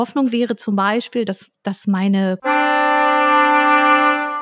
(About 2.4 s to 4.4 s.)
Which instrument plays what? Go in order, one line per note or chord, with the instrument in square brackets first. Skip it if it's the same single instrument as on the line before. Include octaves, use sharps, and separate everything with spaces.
[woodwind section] C4 D4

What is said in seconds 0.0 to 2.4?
Hoffnung wäre zum Beispiel, dass, dass meine